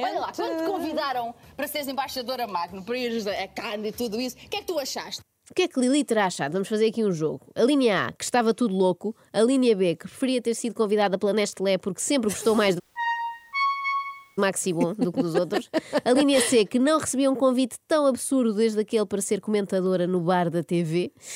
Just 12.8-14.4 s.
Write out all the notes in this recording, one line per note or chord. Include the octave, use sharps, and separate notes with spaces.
A#5
C#6
C#6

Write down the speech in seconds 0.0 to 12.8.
Olha lá, quando te convidaram para seres embaixadora Magno, para ires a Cannes e tudo isso, o que é que tu achaste? O que é que Lili terá achado? Vamos fazer aqui um jogo. A linha A, que estava tudo louco. A linha B, que preferia ter sido convidada pela Nestlé porque sempre gostou mais de